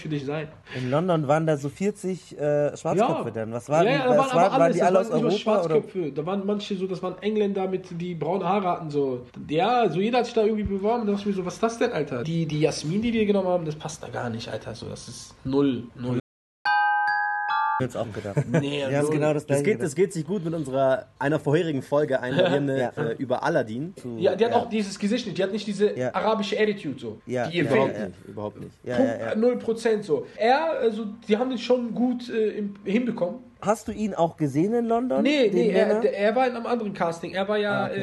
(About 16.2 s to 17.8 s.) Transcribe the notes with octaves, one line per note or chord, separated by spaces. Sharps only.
G#5 B5 D#6 G6
G#6
A5 D6 F6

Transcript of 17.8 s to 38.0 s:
uns auch gedacht. Nee, Wir haben null. genau das Das geht, das geht sich gut mit unserer einer vorherigen Folge ein, wir haben eine Ja. äh, über Aladdin. Ja, die hat Ja. auch dieses Gesicht nicht. Die hat nicht diese Ja. arabische Attitude so. Ja, die ihr ja, fehlt. Überhaupt nicht, überhaupt nicht. Ja, Punkt, ja, ja. Null Prozent so. Er, also, die haben den schon gut äh, hinbekommen. Hast du ihn auch gesehen in London? Nee, nee, er, er war in einem anderen Casting. Er war ja, Ah, okay.